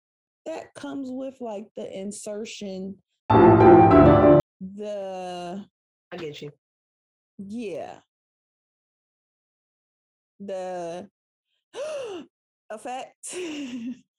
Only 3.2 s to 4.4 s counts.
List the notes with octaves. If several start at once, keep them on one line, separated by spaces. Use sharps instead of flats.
A#1 A2 F3 A5
A#1 A2 F3 G5
D2 D3 F3 E5
D5
D3 F3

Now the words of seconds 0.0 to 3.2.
that comes with like the insertion,